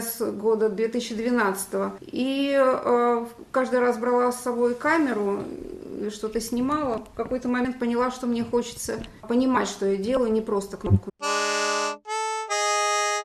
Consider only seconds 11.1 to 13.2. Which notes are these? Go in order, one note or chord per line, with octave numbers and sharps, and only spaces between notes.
G#3 D4
A4
G#4 D#5